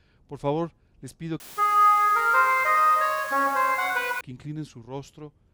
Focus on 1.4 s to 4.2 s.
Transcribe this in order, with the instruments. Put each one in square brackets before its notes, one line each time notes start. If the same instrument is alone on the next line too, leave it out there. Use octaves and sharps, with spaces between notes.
[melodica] G#4
A#4
C5
D#5
C#5
C#4
C5
F#5
B4